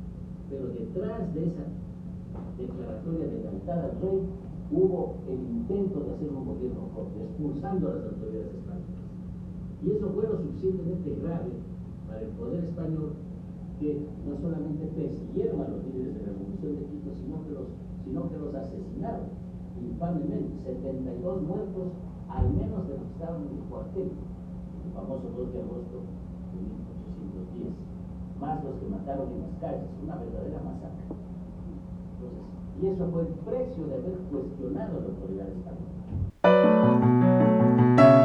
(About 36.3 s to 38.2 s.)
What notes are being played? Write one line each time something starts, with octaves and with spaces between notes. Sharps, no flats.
F#3 B4 D5
A3
B2
B2
F#3
A3
B2
B2
C#3 C#5 E5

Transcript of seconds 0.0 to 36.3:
Pero detrás de esa declaratoria de lealtad al rey hubo el intento de hacer un gobierno propio, expulsando a las autoridades españolas. Y eso fue lo suficientemente grave para el poder español que no solamente persiguieron a los líderes de la Revolución de Quito, sino que los, sino que los asesinaron infamemente, 72 muertos, al menos de los que estaban en el cuartel, el famoso 2 de agosto de 1810, más los que mataron en las calles, una verdadera masacre. Entonces, y eso fue el precio de haber cuestionado a la autoridad española.